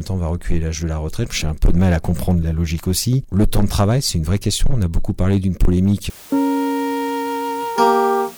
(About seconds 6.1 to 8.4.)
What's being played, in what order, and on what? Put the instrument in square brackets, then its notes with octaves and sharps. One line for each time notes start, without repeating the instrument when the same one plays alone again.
[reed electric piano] C#4 [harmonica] A#4
[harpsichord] A#3 [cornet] G4